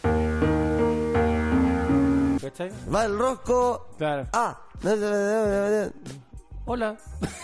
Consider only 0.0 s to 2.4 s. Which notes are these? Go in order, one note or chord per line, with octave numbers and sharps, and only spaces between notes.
D#2
D#3
A#3
D#2
F2
C#3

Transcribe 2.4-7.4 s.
¿Cachai? Va el rosco. Claro. Ah. Hola.